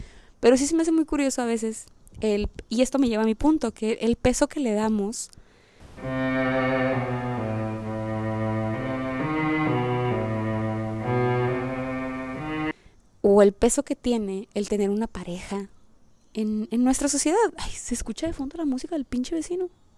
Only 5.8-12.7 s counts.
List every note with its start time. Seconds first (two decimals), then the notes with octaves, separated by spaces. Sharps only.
6.01 C3
6.92 B2
7.37 A2
7.84 A2
8.74 C3
9.20 D#3
9.66 B2
10.11 A2
11.02 B2
11.47 C3
12.38 D#3